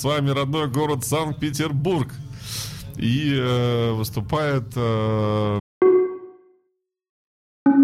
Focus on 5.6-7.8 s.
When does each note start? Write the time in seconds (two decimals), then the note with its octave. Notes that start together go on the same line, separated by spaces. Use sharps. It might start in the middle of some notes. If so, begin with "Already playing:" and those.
5.82 F#4
7.66 C#4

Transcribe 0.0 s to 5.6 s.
вами родной город Санкт-Петербург и э, выступает э,